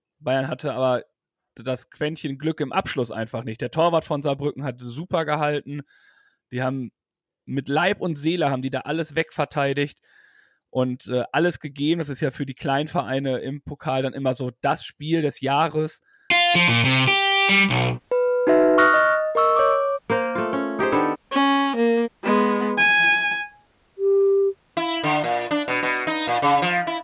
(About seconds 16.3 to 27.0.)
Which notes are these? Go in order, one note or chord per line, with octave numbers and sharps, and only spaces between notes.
F4
F3
A#2
C3
G4
G3
B1
B4
D#4 F#4 B4 E5
C#6 D#6 F6 F#6 A#6
D#5
A#4 D#5 C#6 E6
C#5 D6
A#3 A#4 C5
A3 F4
C#4
D#4 G4 G#4 C5
D#3 B3 D4 A4
C#4
A#3
G#3 B3
G#5
G4
E4
D3
A#2
D4
B2
B2
D#4
A#2
C#3
F3
E4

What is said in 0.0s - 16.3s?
Bayern hatte aber das Quäntchen Glück im Abschluss einfach nicht. Der Torwart von Saarbrücken hat super gehalten. Die haben mit Leib und Seele haben die da alles wegverteidigt und äh, alles gegeben. Das ist ja für die Kleinvereine im Pokal dann immer so das Spiel des Jahres.